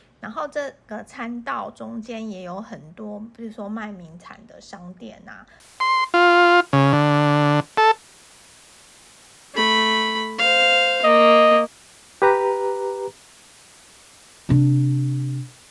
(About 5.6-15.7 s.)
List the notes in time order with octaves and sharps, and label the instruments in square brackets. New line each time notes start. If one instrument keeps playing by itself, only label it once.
[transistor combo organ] C6
F4
C#3
D3
A4
[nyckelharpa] A3 B5
C5 F5
[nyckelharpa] A#3 [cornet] D#5
[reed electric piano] G4 B4 A#5
[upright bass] C3 D4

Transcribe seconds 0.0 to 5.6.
然后这个餐道中间也有很多，比如说卖名产的商店啊，